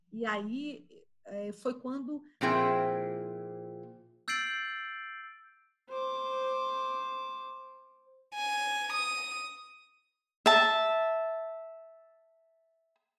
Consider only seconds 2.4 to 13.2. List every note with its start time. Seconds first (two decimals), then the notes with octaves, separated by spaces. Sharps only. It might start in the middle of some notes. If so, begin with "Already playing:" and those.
2.41 A#2 F3 C4 E4 G#4 G5
4.28 E6 G6 A6 C7 D7 F#7
5.89 C5 D6
8.35 G#5
8.92 D#6
10.46 E5 A5